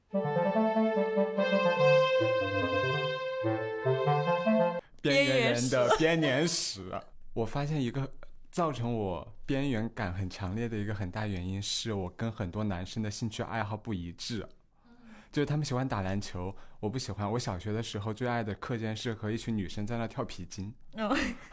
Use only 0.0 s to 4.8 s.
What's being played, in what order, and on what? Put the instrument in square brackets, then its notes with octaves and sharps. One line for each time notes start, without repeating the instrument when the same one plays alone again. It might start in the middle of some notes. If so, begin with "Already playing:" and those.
[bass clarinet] G3 [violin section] A4
[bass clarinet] D3
F3
G3
A3
A3
G3
G3
[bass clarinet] G3 [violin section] C5
[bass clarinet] G3
F3
[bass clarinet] D3 [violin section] C5
[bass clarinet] A2 [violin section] C5
[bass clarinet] G2
G2
F2
G2
C3
D3
[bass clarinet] A2 [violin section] A4
[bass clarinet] C3 [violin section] C5
[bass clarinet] D3
F3
A3
F3